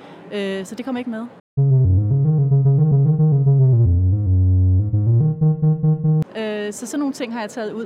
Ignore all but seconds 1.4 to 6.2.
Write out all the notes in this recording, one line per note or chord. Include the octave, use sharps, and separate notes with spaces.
C#3
C3
F#2
G#2
C#3
D#3
C#3
C#3
C#3
D#3
C#3
D#3
D#3
C#3
C#3
C3
A#2
F2
F#2
G#2
F#2
G#2
G#2
A#2
D#3
D#3
D#3
D#3
D#3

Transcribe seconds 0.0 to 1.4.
Øh, så det kom ikke med.